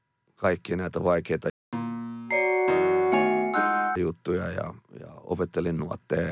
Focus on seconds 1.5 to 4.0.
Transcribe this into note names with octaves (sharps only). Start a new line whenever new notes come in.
A#2
F#4 C#5 D5 A#5 C7 C#7
F#2 E3 D#5
D#3 A3 B3 C#5 E5 G#5 C#7
G#3 D#4 F4 F#5 G#5 E6 F#6 G6